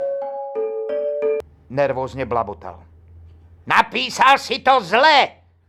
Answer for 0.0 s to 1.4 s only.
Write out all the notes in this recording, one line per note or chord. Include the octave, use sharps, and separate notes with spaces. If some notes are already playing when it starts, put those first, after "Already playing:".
Already playing: C#5 F5
G#5
A4
D5
A4